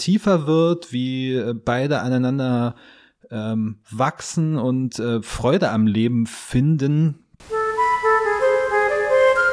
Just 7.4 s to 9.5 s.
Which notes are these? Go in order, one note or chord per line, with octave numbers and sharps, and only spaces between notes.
A4
B5
A4
G#4
C5
G#4
D5
C5
F6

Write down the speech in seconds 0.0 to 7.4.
tiefer wird, wie äh, beide aneinander ähm, wachsen und äh, Freude am Leben finden.